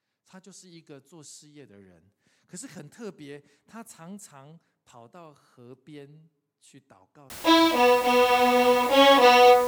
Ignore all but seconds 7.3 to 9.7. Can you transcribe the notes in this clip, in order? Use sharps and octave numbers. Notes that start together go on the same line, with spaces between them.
E4
B3
B3
C#4
B3